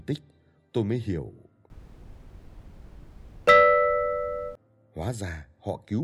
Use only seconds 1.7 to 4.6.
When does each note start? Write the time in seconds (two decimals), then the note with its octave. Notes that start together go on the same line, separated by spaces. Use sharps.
3.47 B4 D5 E6 B6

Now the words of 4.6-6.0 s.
hóa ra họ cứu